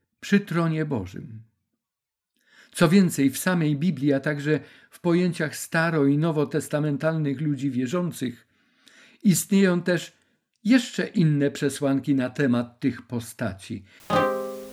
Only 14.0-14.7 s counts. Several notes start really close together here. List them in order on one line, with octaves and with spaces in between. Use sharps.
G#3 C4 G4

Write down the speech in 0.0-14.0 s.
przy tronie Bożym. Co więcej, w samej Biblii, a także w pojęciach staro- i nowotestamentalnych ludzi wierzących, istnieją też jeszcze inne przesłanki na temat tych postaci,